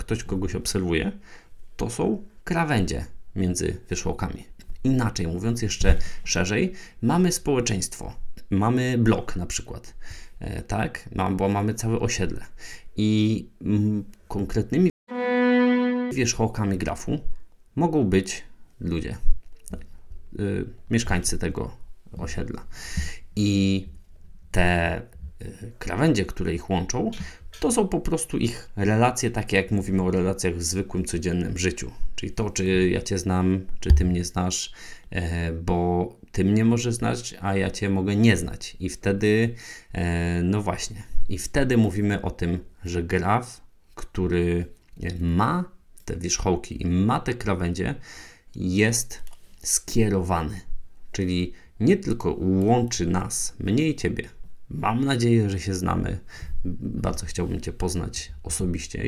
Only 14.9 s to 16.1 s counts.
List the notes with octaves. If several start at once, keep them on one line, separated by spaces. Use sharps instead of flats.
B3